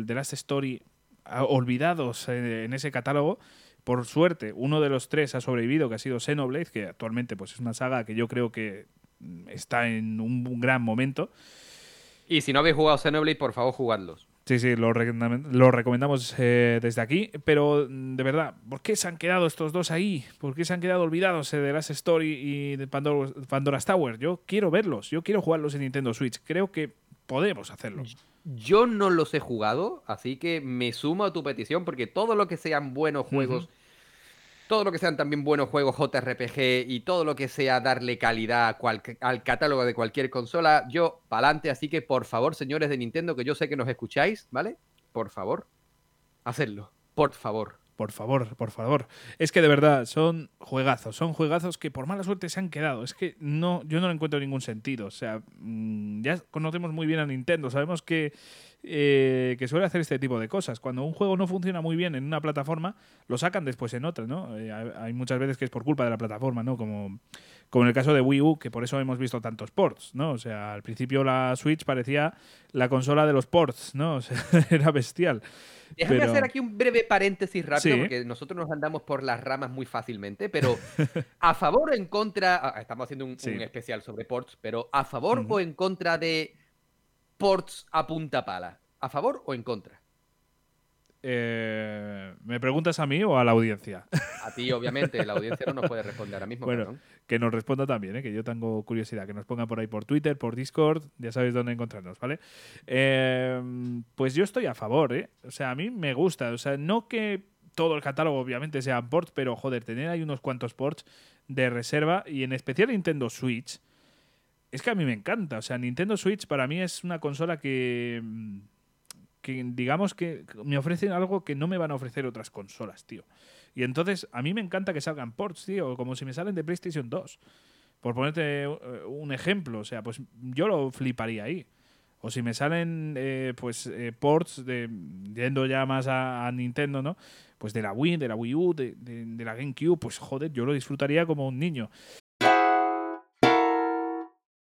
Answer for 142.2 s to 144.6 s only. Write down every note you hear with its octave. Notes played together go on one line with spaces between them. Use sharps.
E4 F#4 G#4 C5 E5 F#5
E4 F#4 A4 A#4 F5 F#5